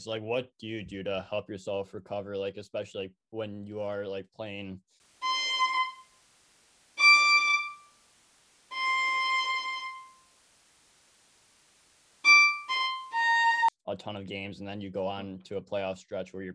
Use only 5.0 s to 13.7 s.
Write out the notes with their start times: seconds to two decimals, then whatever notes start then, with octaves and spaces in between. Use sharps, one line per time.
5.24 C6
6.99 D6
8.74 C6
12.25 D6
12.69 C6
13.14 A#5